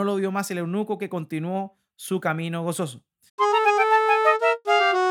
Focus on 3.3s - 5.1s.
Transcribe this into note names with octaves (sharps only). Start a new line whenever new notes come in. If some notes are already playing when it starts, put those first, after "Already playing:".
G#4 C6
A4 A#5
G#4 G#5
A4 G5
A5
G#5
D#5
A#4 E5
G#4 F5
G4
F#4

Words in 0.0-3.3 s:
lo vio más el eunuco que continuó su camino gozoso.